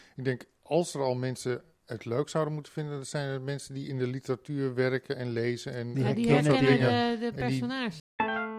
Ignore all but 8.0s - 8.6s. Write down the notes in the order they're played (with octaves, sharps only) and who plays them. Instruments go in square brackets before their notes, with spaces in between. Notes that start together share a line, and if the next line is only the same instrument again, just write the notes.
[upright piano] A3 [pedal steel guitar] A5
[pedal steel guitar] G5
F5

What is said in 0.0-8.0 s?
Ik denk, als er al mensen het leuk zouden moeten vinden, dan zijn het mensen die in de literatuur werken en lezen. En, Die ja, die herkennen de, de En die- personages.